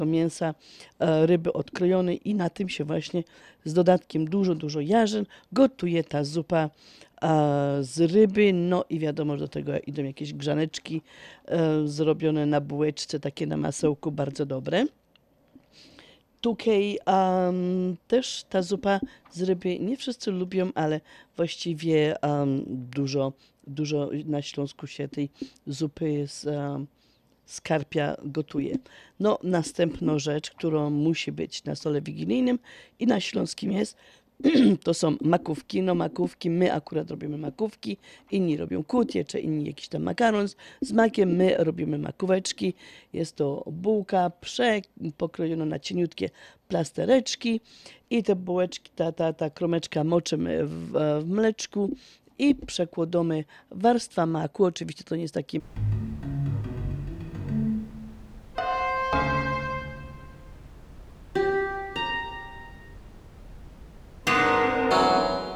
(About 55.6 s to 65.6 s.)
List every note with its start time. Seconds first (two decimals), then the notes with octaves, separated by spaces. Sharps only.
55.76 G#1
55.92 D2
56.06 A#2
56.23 C#3
56.46 G#1
56.64 B2
56.77 F#1
56.91 D4
57.07 E3
57.20 D#2
57.35 F#1
57.48 A3
58.58 C5 F#5
59.13 D2 C#3 C#4
61.35 G4
61.96 A#5
64.27 G#2 G#3 B3 C4 D4 A#4
64.91 E3 F#3 C#4